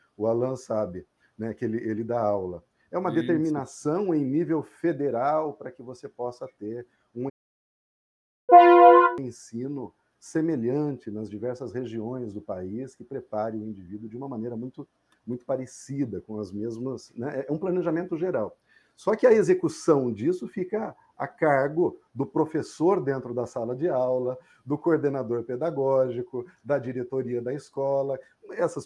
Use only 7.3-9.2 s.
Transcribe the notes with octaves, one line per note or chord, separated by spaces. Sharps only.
F4 B4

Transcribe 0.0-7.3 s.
o Alan sabe, né, que ele, ele dá aula. É uma Isso. determinação em nível federal para que você possa ter um